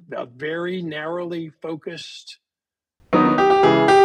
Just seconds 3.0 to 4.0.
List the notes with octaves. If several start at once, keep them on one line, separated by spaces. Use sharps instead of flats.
D#3 F#3 B3 D#4
D#4
G4
G4
C#3 E3 G#3 G#4
G4